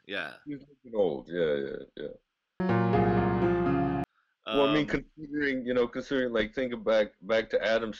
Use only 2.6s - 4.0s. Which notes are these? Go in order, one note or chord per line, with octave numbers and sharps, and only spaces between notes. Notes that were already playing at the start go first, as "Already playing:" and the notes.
Already playing: F#3 F4
A#2
C2 F4 G#4
C2
F3
C#3